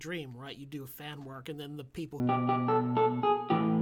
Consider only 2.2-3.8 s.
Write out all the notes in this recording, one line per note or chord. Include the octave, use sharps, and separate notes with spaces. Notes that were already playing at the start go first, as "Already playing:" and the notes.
Already playing: B2
G4
G4
A4
A4
G#4
A2 E3 G4